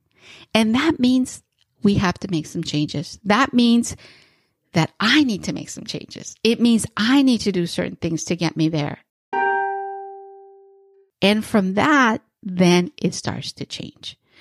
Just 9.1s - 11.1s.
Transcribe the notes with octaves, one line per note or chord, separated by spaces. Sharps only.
G4 G5 A#5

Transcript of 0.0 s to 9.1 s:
And that means we have to make some changes. That means that I need to make some changes. It means I need to do certain things to get me there.